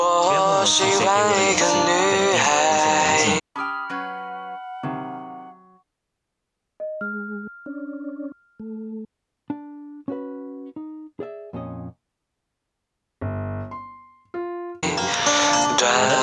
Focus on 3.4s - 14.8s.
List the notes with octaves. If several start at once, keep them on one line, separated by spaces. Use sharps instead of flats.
C#4 G4 G5 A5 B5 D#6 F6
F#3 C#4 B4 F#5
C3 D#3 F#3
D#5
G#3 F6
C#4 D4
A3
D4
C#4 F#4 B4
D#4
G#4 D5 E5
F2 A#2 C#4 D#5
G1
C6
F4